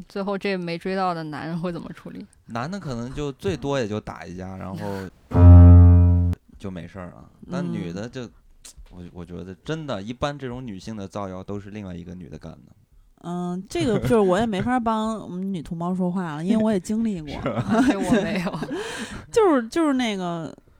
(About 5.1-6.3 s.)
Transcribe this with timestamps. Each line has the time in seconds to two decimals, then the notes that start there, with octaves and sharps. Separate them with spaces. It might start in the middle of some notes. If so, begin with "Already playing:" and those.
5.32 F2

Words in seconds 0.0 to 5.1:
最后这没追到的男人会怎么处理？男的可能就最多也就打一架，然后